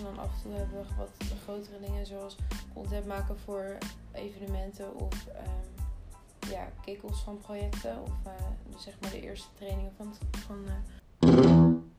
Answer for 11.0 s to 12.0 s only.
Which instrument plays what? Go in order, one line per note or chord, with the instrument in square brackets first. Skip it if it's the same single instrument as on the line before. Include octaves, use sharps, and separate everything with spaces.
[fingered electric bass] E2
C3
B2
C3
E2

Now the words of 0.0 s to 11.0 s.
En dan af en toe hebben we wat grotere dingen zoals content maken voor evenementen of um, ja, kick-offs van projecten. Of uh, dus zeg maar de eerste trainingen van, van, uh,